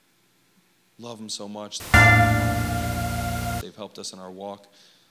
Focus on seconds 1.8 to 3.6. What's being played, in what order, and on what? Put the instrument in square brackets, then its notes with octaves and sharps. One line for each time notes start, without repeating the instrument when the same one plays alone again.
[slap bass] A#1 E2 [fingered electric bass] A2 [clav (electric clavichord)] D4 [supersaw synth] F5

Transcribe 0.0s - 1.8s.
love them so much.